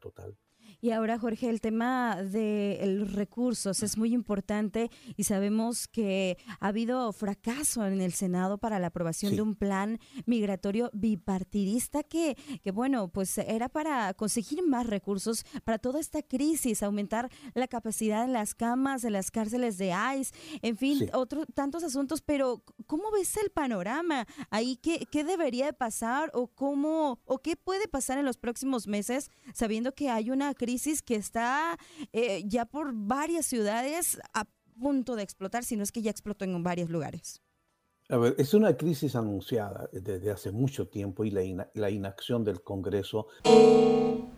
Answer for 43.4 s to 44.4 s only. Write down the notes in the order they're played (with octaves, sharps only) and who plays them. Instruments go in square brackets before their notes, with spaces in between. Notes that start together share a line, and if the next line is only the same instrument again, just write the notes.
[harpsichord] D#3 A3 B3 D#4